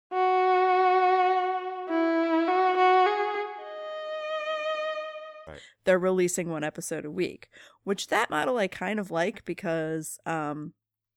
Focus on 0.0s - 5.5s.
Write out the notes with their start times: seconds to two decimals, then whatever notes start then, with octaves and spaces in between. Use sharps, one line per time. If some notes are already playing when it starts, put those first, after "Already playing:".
0.13 F#4
1.89 E4
2.48 F#4
2.77 F#4
3.06 G#4
3.64 D#5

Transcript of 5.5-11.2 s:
Right. They're releasing one episode a week, which that model I kind of like because um